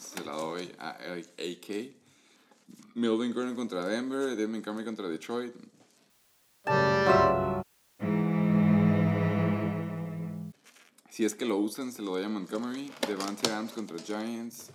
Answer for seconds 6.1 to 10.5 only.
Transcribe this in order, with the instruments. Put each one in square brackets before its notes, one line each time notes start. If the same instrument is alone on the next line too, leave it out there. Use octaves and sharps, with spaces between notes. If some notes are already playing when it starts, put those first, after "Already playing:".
[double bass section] F#2 A2 C#3 [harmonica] G3 D5 [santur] A5
[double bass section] C2 G2 C#3 [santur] F#3 F4 E5
[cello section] G#2 E3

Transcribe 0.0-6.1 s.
se la doy a AK. Melvin Gordon contra Denver. Devin Montgomery contra Detroit.